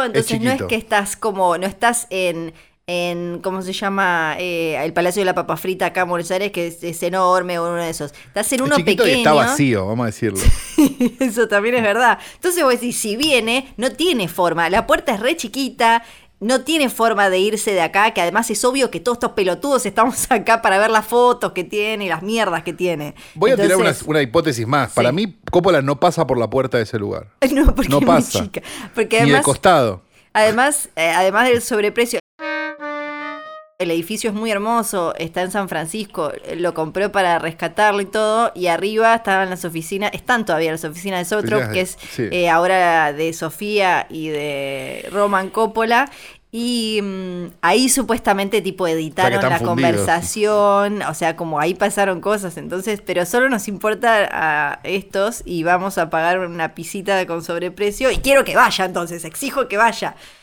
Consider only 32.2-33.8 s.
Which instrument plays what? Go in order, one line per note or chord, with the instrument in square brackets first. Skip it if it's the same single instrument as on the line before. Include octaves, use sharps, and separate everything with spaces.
[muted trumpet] D#4 [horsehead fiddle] D5
[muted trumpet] D4 [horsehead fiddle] D5
[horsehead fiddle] D#5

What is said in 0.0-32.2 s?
entonces no es que estás como, no estás en, en ¿cómo se llama? Eh, el Palacio de la Papa Frita acá en Buenos Aires, que es, es enorme o uno de esos. Estás en es uno chiquito pequeño. y está vacío, vamos a decirlo. Eso también es verdad. Entonces vos decís, si viene, no tiene forma. La puerta es re chiquita. No tiene forma de irse de acá, que además es obvio que todos estos pelotudos estamos acá para ver las fotos que tiene y las mierdas que tiene. Voy a tirar una, hipótesis más. Sí. Para mí, Coppola no pasa por la puerta de ese lugar. No, porque No es pasa. chica. Porque Ni de además, costado. Además, eh, además del sobreprecio,